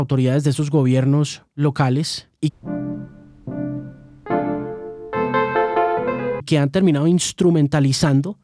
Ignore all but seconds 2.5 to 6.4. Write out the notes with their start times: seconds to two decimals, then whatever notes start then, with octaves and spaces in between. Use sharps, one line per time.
2.63 C2 C3 F3 G#3 D4
3.47 C2 C3 F3 G#3 D4
4.26 G#4
4.30 C2 C3 F3 G#3 D4 F4 A4
5.13 F2 C3 G#3 B3 A4 C5
5.34 A4 C5
5.55 F4 A4
5.76 F4 A4
5.97 F2 C3 G#3 B3 B4
6.08 C5
6.19 G#4 B4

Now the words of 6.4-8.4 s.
que han terminado instrumentalizando